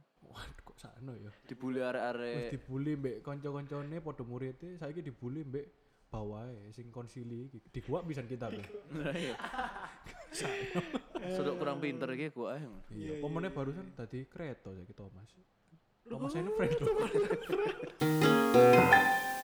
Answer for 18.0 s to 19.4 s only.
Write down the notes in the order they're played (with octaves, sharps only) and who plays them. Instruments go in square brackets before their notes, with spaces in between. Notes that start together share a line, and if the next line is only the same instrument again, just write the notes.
[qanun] D#3
A#3 C#4 G#4
B2
[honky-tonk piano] F1 D#7 [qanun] C5
[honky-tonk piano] G5 A6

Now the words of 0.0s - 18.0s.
Waduh kok sakno ya. Dibully Wis arek-arek. dibully mbek kanca-kancane padha muridé, saiki dibully mbek bawahe sing konsili. Di gua bisa kita tuh. Sudah kurang pinter iki gua ae. Iya, pemennya barusan tadi kereta saiki Thomas. Thomas ini friend loh.